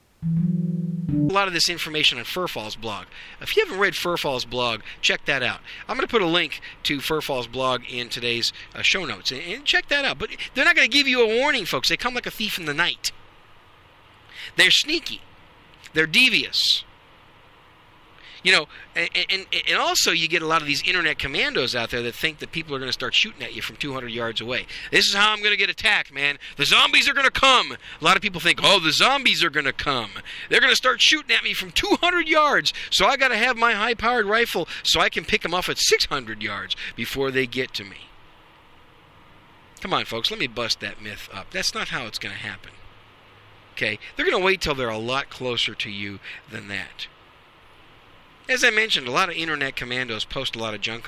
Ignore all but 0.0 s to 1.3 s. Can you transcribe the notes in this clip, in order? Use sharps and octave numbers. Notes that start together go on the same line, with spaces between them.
E3
F#3
D3 D4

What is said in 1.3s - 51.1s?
lot of this information on FerFAL's blog. If you haven't read FerFAL's blog, check that out. I'm going to put a link to FerFAL's blog in today's uh, show notes, and, and check that out. But they're not going to give you a warning, folks. They come like a thief in the night. They're sneaky. They're devious. You know, and, and, and also you get a lot of these internet commandos out there that think that people are going to start shooting at you from 200 yards away. This is how I'm going to get attacked, man. The zombies are going to come. A lot of people think, oh, the zombies are going to come. They're going to start shooting at me from 200 yards. So I got to have my high-powered rifle so I can pick them off at 600 yards before they get to me. Come on, folks, let me bust that myth up. That's not how it's going to happen. Okay? They're going to wait till they're a lot closer to you than that. As I mentioned, a lot of internet commandos post a lot of junk